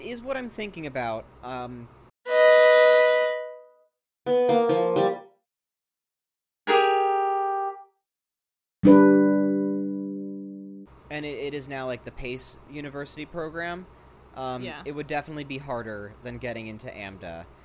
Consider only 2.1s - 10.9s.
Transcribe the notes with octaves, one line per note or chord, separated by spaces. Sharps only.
B4 D#5
B3
A#3
F3
G3
G4 G#4 A#4 G#5
G3 D4 B4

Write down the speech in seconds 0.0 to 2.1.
is what I'm thinking about, um,